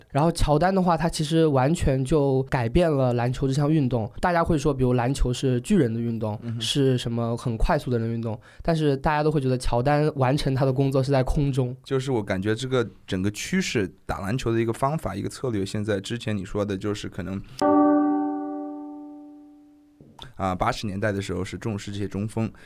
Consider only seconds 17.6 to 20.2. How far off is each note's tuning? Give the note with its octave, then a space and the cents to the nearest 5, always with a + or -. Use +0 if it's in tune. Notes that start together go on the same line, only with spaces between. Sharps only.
D4 +0 G4 -35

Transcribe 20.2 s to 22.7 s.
啊，八十年代的时候是重视这些中锋，